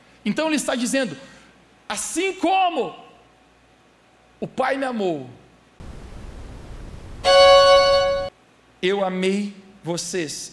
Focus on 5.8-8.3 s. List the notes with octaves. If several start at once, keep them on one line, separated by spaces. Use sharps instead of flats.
C#5 F#5